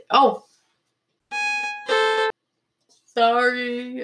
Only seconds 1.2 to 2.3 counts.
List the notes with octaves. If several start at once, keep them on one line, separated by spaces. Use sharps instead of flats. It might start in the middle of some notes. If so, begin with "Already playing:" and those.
G#5
A4 C5